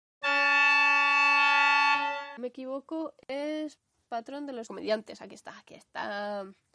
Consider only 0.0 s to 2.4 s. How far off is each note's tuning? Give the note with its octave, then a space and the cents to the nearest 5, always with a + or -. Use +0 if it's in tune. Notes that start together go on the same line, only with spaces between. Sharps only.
C#4 +30 A5 +0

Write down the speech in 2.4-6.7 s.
me equivoco, es patrón de los comediantes. Aquí está, aquí está.